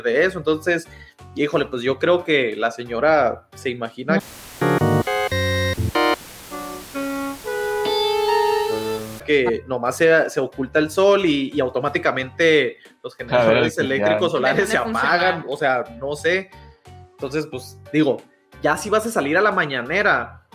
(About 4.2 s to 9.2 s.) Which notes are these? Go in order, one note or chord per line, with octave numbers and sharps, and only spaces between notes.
C#3 F3 D4 F#4 G#4 A#4
G#2 D3 D#3 A#3 F#4
G#4 C5 F#5
F#2 C5 A#6
F2 A2
D#4 F4 A#4 D5 F#5 C6
F#3 D4 F#4
C#4
G#4 B4
A4
A5 A#5
A2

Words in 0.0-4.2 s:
de eso. Entonces, híjole, pues yo creo que la señora se imagina